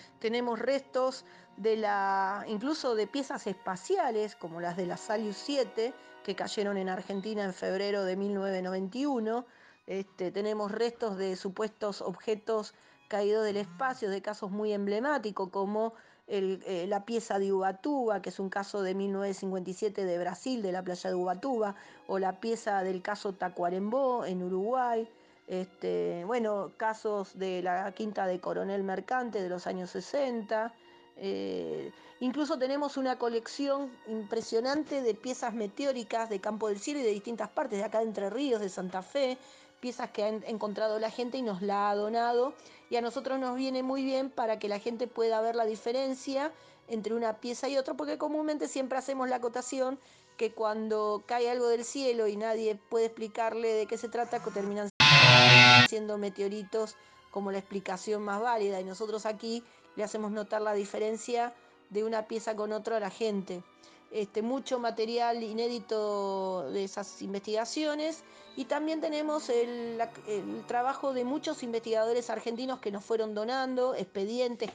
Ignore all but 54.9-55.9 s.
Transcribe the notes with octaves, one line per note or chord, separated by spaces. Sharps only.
D3
C#3
B2
B2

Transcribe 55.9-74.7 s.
siendo meteoritos como la explicación más válida. Y nosotros aquí le hacemos notar la diferencia de una pieza con otra a la gente. Este, mucho material inédito de esas investigaciones y también tenemos el, el, trabajo de muchos investigadores argentinos que nos fueron donando expedientes,